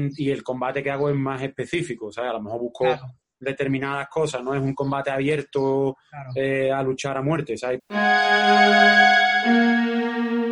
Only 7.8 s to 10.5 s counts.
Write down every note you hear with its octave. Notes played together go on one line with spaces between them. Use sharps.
G#3 F5 F#5 G#6
A#3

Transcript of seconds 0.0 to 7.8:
y el combate que hago es más específico, ¿sabes? A lo mejor busco determinadas cosas, no es un combate abierto eh, a luchar a muerte, ¿sabes?